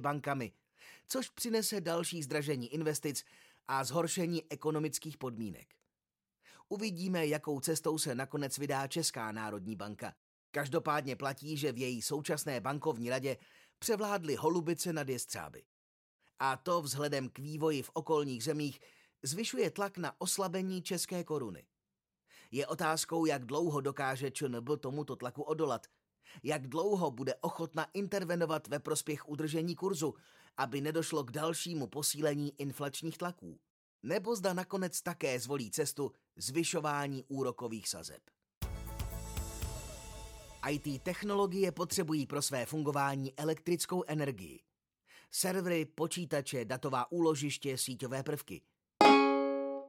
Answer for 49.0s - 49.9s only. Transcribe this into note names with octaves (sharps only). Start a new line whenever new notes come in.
C#4 G#4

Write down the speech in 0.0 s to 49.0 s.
bankami, což přinese další zdražení investic a zhoršení ekonomických podmínek. Uvidíme, jakou cestou se nakonec vydá Česká národní banka. Každopádně platí, že v její současné bankovní radě převládly holubice nad jestřáby. A to vzhledem k vývoji v okolních zemích zvyšuje tlak na oslabení české koruny. Je otázkou, jak dlouho dokáže ČNB tomuto tlaku odolat, jak dlouho bude ochotna intervenovat ve prospěch udržení kurzu, aby nedošlo k dalšímu posílení inflačních tlaků, nebo zda nakonec také zvolí cestu zvyšování úrokových sazeb. IT technologie potřebují pro své fungování elektrickou energii. Servery, počítače, datová úložiště, síťové prvky.